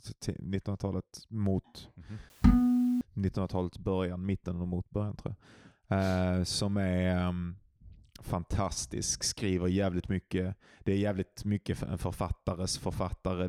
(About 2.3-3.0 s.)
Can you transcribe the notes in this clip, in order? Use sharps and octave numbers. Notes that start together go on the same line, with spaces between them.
B3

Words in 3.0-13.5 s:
1900-talets början, mitten och mot början tror jag. Eh, som är ehm, fantastisk, skriver jävligt mycket. Det är jävligt mycket för en författares författare.